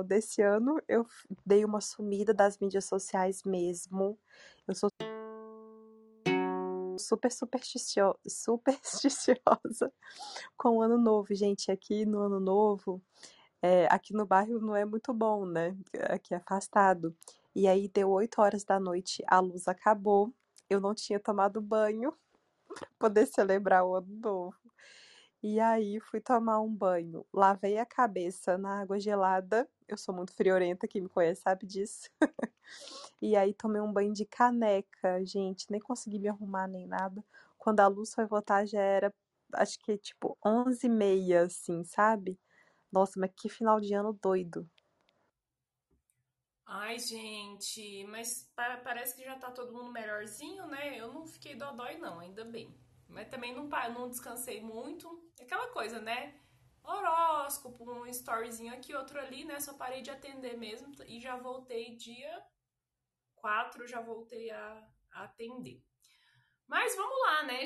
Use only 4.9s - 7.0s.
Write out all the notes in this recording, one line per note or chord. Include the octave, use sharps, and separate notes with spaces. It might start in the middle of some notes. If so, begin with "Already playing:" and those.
A3
F#3 C#4 F#4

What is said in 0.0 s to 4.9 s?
desse ano. Eu dei uma sumida das mídias sociais mesmo. Eu sou